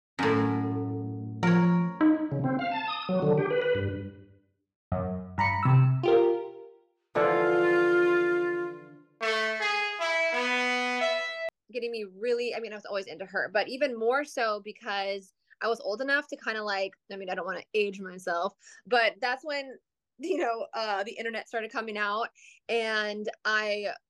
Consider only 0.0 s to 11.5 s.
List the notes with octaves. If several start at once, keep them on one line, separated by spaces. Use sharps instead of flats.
F#2 A2
F3 A#4 C#5
D#4
C#3
C4
F5
A5
D#6
F#3
D3
G4
B4
B4
G2
F#2
G2 A#5 B5 C#7
C3 E6
F4 G4 A#4
D3 E3 F3 F4
A3
G#4
E4
B3
E5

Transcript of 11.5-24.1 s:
getting me really, I mean, I was always into her, but even more so because I was old enough to kind of like, I mean, I don't want to age myself, but that's when, you know, uh, the internet started coming out. And I